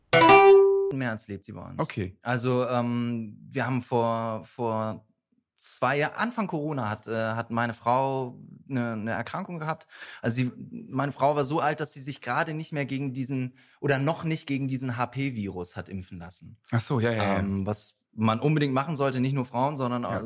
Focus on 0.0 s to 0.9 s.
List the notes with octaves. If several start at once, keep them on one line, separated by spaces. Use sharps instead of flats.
E3
E4
G4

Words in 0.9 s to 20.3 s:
März lebt sie bei uns. Okay. Also ähm, wir haben vor vor zwei Jahren, Anfang Corona hat äh, hat meine Frau eine, eine Erkrankung gehabt. Also sie, meine Frau war so alt, dass sie sich gerade nicht mehr gegen diesen oder noch nicht gegen diesen HP-Virus hat impfen lassen. Ach so, ja, ja, ja. Ähm, was man unbedingt machen sollte, nicht nur Frauen, sondern Ja.